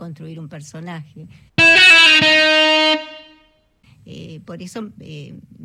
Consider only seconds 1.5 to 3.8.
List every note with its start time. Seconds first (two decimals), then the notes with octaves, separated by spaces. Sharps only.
1.59 E4
1.75 F#4
1.90 E4
2.06 D#4
2.22 D#4